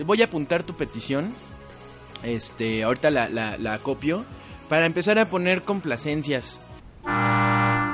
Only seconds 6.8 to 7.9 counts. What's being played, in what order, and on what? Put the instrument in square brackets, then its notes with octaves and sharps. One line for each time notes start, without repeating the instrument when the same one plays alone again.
[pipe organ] A#2 G3 D4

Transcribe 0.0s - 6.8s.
Voy a apuntar tu petición. Este, ahorita la, copio. Para empezar a poner complacencias.